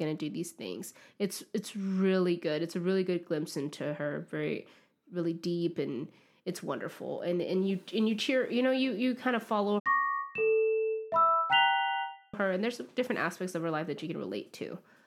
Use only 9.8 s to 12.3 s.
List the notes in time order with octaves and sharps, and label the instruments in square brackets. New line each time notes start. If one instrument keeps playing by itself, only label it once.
[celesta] C#6 D6 A#6
A4 E7
E5 B5 E6
G5 A#5 F#6 B6 F7 G7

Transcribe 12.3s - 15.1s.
her, and there's different aspects of her life that you can relate to.